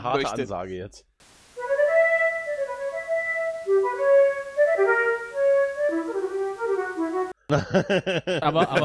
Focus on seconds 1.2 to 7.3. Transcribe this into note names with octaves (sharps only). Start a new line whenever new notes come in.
B4
C#5
D5
E5
D5
C#5
B4
C#5
E5
E5
G4
B4
C#5
D5
E5
G4
A#4
C#5
D5
E4
A#4
G4
F#4
G4
A#4
G4
F#4
E4
F#4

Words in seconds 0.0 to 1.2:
harte möchte. Ansage jetzt.